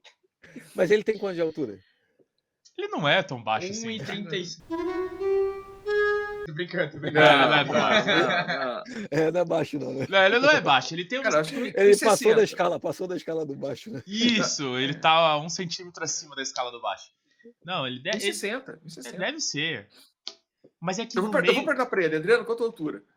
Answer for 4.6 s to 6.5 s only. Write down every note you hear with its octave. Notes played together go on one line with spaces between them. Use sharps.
E4
F4
F#4
G4
G#4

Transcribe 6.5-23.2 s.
Tô brincando, tô Não, brincando. Não, não é baixo. não, não. É, não é baixo, não, né? Não, ele não é baixo. Ele tem. Cara, acho que ele, Ele 60. passou da escala, passou da escala do baixo, né? Isso, ele tá a um centímetro acima da escala do baixo. Não, ele deve, ele 1,60. 1,60. deve ser. Mas é que Eu vou, eu vou meio, perguntar pra ele, Adriano, tua altura?